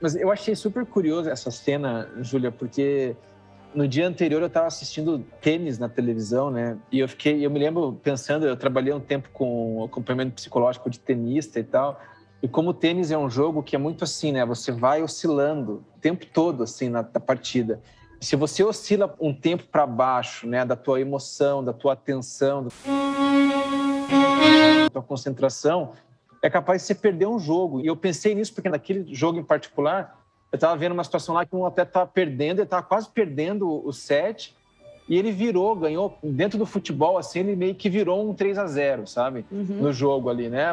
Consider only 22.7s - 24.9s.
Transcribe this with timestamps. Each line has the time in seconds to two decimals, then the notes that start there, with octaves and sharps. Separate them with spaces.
22.85 C#4
23.16 C#4
23.48 C#4
24.09 C#4
24.41 D#4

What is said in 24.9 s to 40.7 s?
tua concentração, é capaz de você perder um jogo. E eu pensei nisso porque naquele jogo em particular, eu estava vendo uma situação lá que um atleta estava perdendo, ele estava quase perdendo o set, e ele virou, ganhou, dentro do futebol, assim, ele meio que virou um 3 a 0 sabe? Uhum. No jogo ali, né?